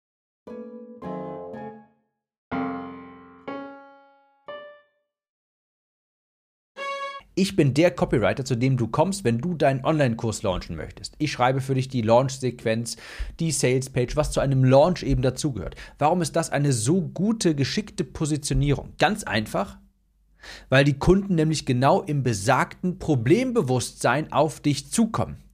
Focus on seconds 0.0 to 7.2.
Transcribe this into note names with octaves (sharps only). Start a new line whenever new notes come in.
A3 A#3 C#4 B4 D5
F2 D#3 F#3 C4 E5 G#5 C6
C#3 A3 C#4 G#5
C2 F2 F5
C#4
D5
C#5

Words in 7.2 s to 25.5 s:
ich bin der Copywriter, zu dem du kommst, wenn du deinen Online-Kurs launchen möchtest. Ich schreibe für dich die Launch-Sequenz, die Sales-Page, was zu einem Launch eben dazugehört. Warum ist das eine so gute, geschickte Positionierung? Ganz einfach, weil die Kunden nämlich genau im besagten Problembewusstsein auf dich zukommen.